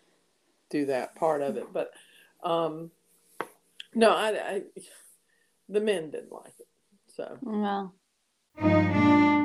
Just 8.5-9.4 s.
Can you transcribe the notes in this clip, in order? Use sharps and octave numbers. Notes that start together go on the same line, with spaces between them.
G2 F3 G#3 D#4
A#2 G#3 D4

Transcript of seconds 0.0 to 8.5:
do that part of it but Um, no, I, I, the men didn't like it. So, Well,